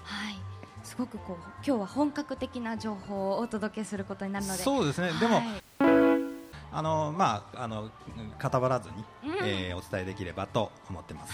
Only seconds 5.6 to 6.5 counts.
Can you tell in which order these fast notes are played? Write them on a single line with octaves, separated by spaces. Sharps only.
C#4 E4 B4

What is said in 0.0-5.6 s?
いすごくこう今日は本格的な情報をお届けすることになるのでそうですね、はい、でも